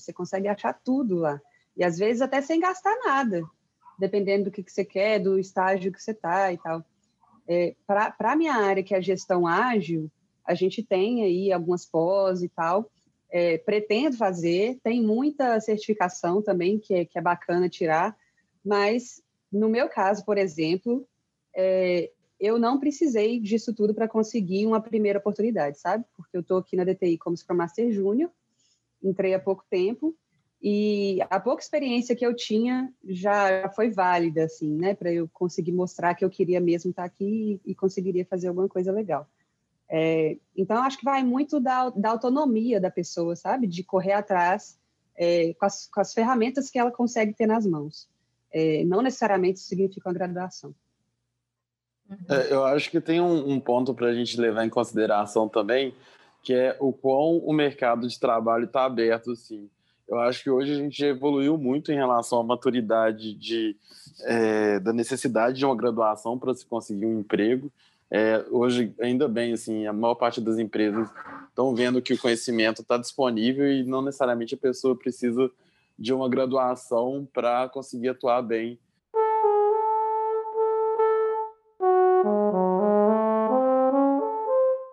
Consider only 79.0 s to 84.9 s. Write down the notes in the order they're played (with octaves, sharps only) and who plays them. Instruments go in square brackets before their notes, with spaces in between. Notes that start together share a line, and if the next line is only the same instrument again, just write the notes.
[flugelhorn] A4
G#4
A4
A4
A4
F#4
G#3
F#3
G#3
A3
C4
C#4
A4
C5